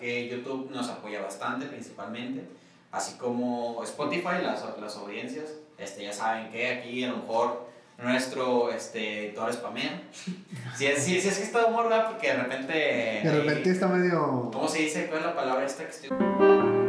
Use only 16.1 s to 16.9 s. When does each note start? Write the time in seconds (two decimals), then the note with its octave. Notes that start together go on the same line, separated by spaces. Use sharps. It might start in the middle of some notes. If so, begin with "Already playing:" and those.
Already playing: G3 C4
16.20 G3
16.39 D#4 G4
16.60 A#2